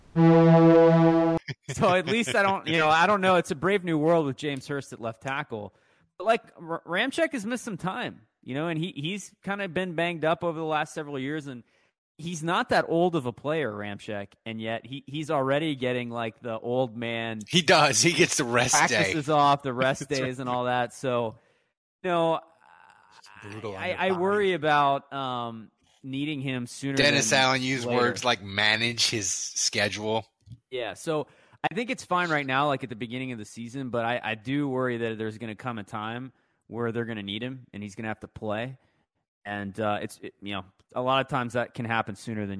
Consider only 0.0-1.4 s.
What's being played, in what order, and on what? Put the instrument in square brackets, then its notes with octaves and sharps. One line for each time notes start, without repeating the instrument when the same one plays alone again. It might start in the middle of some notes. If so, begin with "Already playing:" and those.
[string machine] E3